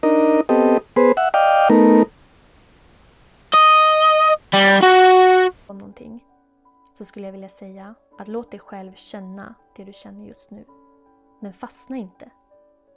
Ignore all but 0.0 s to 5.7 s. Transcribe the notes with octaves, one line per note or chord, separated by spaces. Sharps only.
D4 D#4 A#4 D#5
B3 C4 G4 A4 D#5
B3 G#4 B4 C5
E5 F#5
D5 D#5 F5 G5
A3 B3 D#4 A#4
D#5
G3
F#4